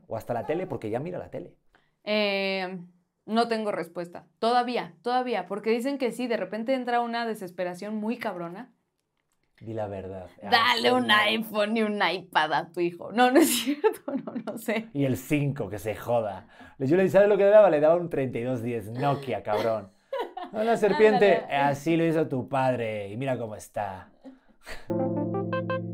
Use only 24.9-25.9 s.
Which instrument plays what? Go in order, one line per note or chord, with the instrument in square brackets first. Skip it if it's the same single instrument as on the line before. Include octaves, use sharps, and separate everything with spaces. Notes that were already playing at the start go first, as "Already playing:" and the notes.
Already playing: [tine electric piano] A2 F3
C4
D4
G4
C5
C5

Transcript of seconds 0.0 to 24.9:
O hasta la tele, porque ya mira la tele. Eh, no tengo respuesta. Todavía, todavía, porque dicen que sí, de repente entra una desesperación muy cabrona. Di la verdad. Dale un Señor. iPhone y un iPad a tu hijo. No, no es cierto, no, no sé. Y el 5, que se joda. Yo le ¿sabes lo que le daba? Le daba un 3210 Nokia, cabrón. Una serpiente, Ándale. así lo hizo tu padre y mira cómo está.